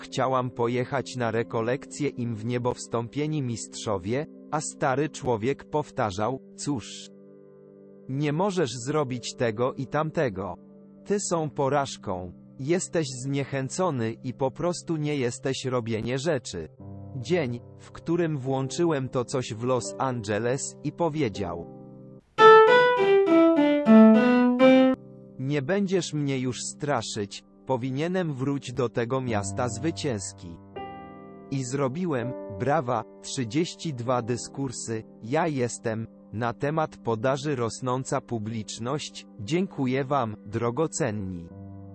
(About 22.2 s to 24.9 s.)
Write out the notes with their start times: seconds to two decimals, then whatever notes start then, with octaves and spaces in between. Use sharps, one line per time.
22.39 A4
22.67 B4
22.97 G4
23.27 E4
23.56 D4
23.86 A3
24.15 B3
24.60 C4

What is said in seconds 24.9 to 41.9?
Nie będziesz mnie już straszyć, powinienem wrócić do tego miasta zwycięski. I zrobiłem, brawa, 32 dyskursy, ja jestem, na temat podaży rosnąca publiczność, dziękuję Wam, drogocenni.